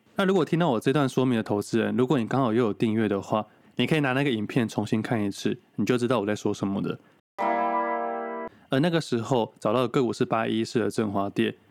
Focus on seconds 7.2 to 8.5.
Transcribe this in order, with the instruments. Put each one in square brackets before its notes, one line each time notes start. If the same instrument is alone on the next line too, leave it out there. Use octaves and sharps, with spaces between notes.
[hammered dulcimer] G3 A#3 E4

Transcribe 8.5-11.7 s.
而那个时候找到的个股是八一四的振华电，